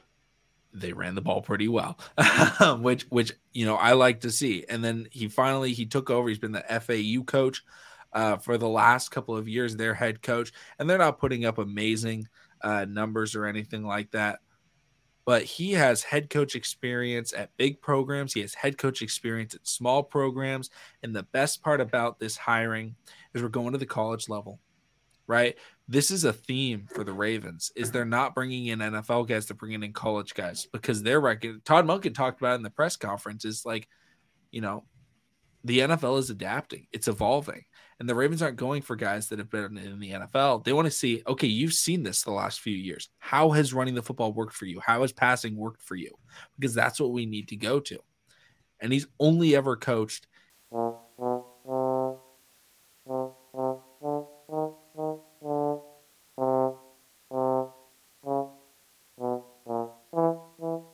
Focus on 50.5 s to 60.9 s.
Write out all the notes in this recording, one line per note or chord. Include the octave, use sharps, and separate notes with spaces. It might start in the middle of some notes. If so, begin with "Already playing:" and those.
A#2
B2
C3
C3
C3
D3
D#3
D#3
D3
C3
C3
C#3
B2
A#2
E3
E3